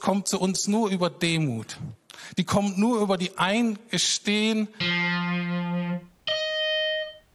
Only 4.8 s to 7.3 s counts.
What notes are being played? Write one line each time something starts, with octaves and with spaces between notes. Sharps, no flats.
F3
D#5